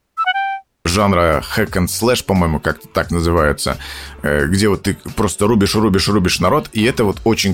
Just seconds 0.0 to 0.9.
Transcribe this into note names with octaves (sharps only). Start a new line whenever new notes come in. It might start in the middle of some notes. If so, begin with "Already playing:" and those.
E6
F#5
G5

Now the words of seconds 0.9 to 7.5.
жанра hack and slash, по-моему, как-то так называются, где вот ты просто рубишь, рубишь, рубишь народ, и это вот очень